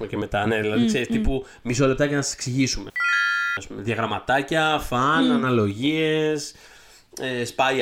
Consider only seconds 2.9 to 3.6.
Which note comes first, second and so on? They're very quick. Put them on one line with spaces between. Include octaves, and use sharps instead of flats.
B6 F6 D#7 A6 G#6